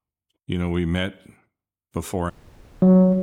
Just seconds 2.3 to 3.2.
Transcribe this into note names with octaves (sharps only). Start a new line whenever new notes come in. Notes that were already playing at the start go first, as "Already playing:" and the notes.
F#3